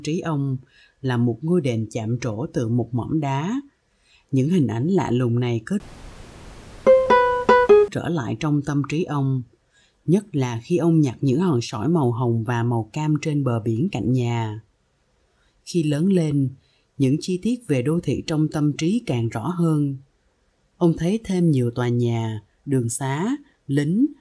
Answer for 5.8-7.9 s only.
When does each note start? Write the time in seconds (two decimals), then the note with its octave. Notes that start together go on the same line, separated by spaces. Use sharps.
6.87 C5
7.10 B4
7.49 B4
7.69 G#4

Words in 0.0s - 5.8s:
trí ông là một ngôi đền chạm trổ từ một mỏm đá. Những hình ảnh lạ lùng này cứ